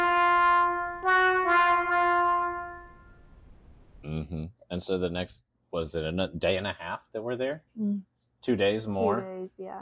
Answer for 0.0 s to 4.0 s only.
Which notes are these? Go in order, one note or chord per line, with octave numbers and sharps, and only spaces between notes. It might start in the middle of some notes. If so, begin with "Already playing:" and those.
Already playing: F4
F#4
F4
F4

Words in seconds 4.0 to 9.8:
hmm And so the next was it a day and a half that we're there? Mm. Two days Two more. days, yeah.